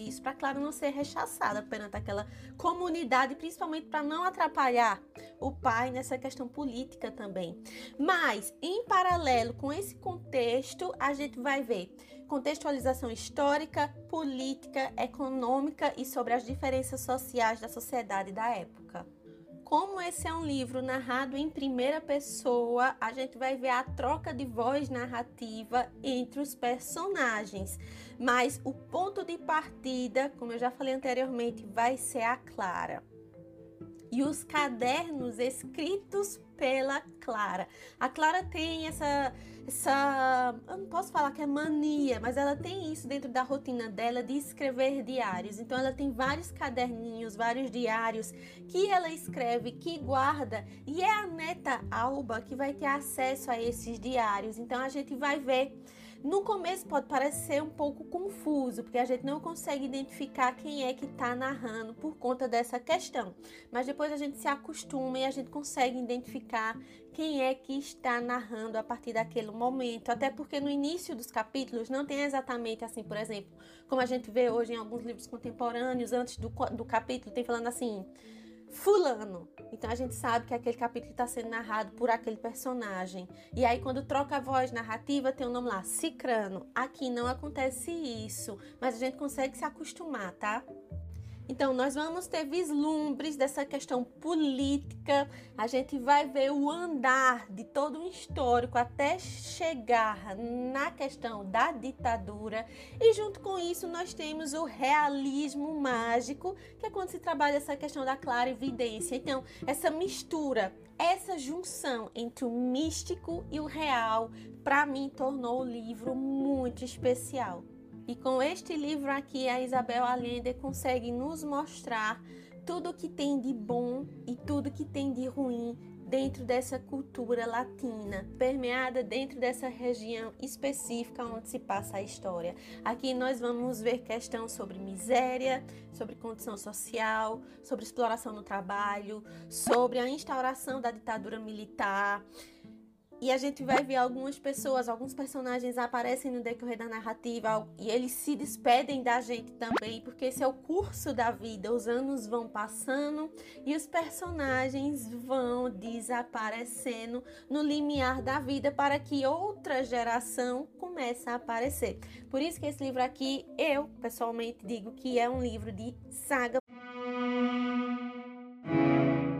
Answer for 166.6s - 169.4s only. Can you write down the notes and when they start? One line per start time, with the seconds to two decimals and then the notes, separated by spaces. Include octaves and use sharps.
166.71 B3
168.67 E2 C#3 E3